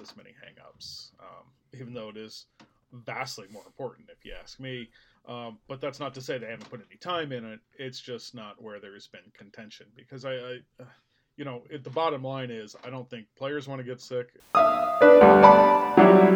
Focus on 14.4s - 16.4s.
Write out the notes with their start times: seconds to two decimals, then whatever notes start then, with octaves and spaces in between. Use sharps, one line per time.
14.55 E5 F5 D#6
15.01 D4 B4 D5
15.21 D2 G3
15.43 D5 A5 B5
15.97 F#3 G3 E4